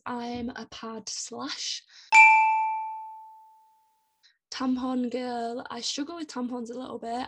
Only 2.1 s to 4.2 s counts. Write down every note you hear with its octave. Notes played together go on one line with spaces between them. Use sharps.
A5 D7 E7